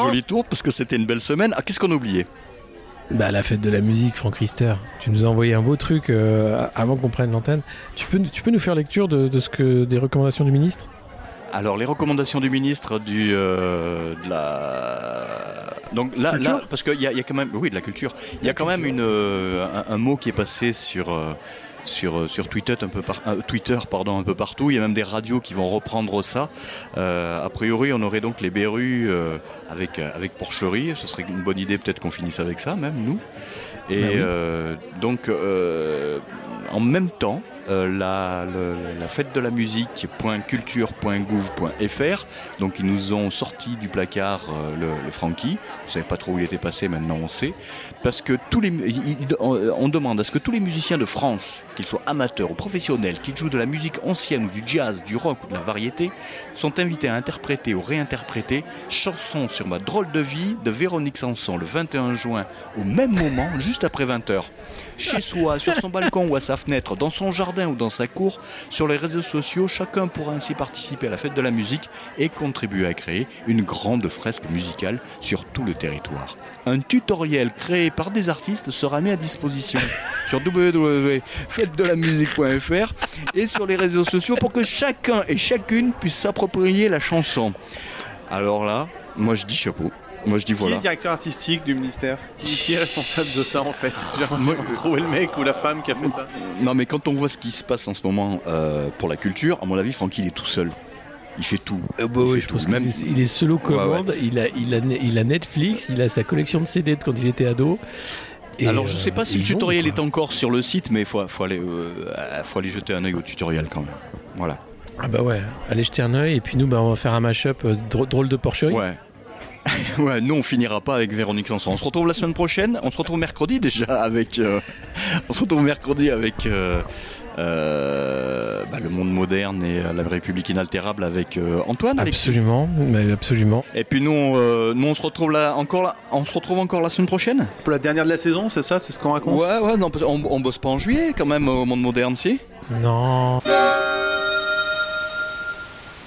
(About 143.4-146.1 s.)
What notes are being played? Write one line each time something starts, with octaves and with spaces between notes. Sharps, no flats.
D4 G4 C#5 D#5 F6